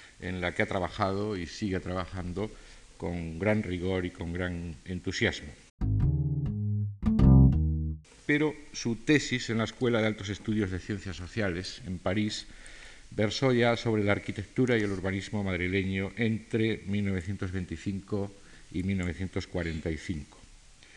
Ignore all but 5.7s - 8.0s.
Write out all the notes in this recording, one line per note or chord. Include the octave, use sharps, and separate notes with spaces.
G#1
D#2 C#3
G#2
F3 A3
C2 F3
D#2